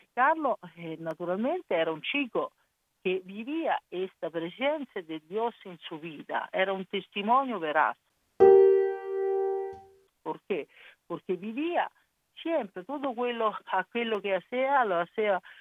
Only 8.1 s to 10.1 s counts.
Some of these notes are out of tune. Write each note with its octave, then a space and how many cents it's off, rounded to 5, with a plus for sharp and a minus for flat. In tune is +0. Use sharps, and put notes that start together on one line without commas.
G4 -15 A#4 -5